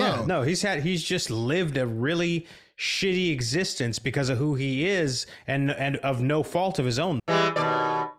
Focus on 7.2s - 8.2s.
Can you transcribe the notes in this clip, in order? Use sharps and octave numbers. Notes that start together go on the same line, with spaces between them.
E3 G3 G#3
D#2 B2 D5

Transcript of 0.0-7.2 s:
Oh, yeah. So. No, he's had he's just lived a really shitty existence because of who he is and and of no fault of his own.